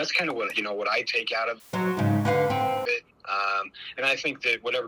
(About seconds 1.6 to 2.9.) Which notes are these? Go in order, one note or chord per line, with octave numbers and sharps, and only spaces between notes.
F#3 C5
G#2 C#3
D3 B4 F5
C4